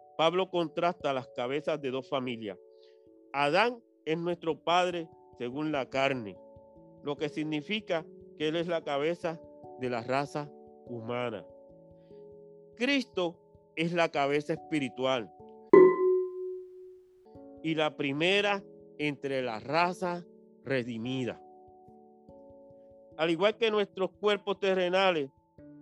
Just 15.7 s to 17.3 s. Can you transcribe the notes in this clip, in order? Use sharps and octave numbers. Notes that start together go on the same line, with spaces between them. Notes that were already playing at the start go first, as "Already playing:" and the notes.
F#4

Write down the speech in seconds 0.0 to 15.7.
Pablo contrasta las cabezas de dos familias. Adán es nuestro padre según la carne, lo que significa que Él es la cabeza de la raza humana. Cristo es la cabeza espiritual